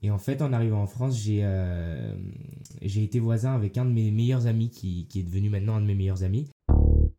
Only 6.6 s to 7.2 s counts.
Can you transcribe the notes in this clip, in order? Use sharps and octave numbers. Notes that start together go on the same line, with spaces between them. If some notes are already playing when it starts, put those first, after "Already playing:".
D1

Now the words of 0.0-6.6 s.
Et en fait, en arrivant en France, j'ai euh, j'ai été voisin avec un de mes meilleurs amis qui, qui est devenu maintenant un de mes meilleurs amis.